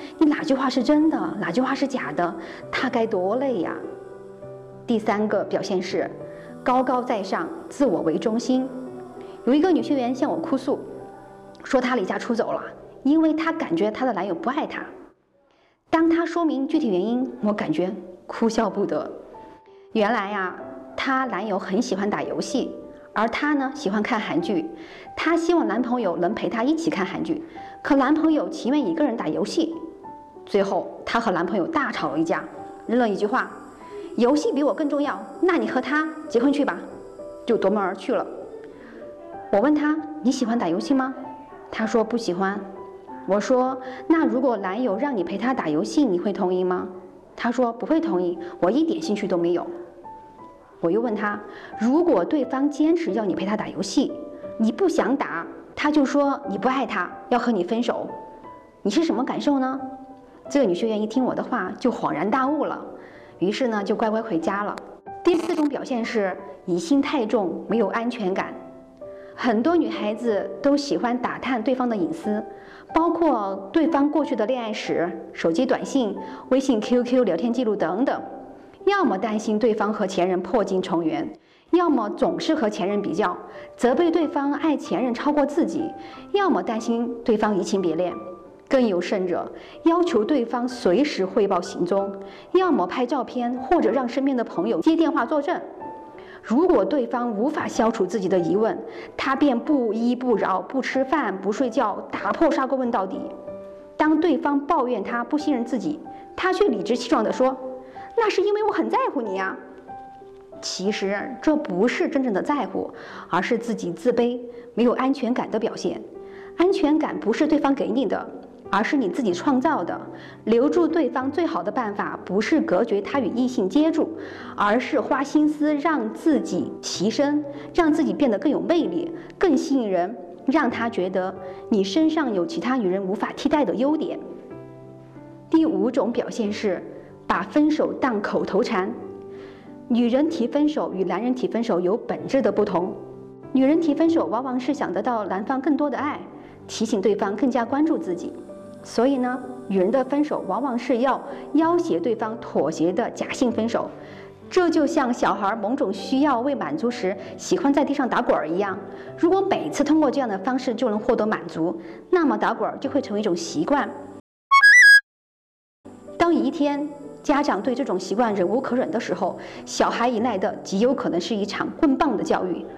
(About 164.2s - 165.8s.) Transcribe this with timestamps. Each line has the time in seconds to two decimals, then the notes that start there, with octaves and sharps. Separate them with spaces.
164.52 C#6
164.62 G#6
164.73 B6
164.82 G#6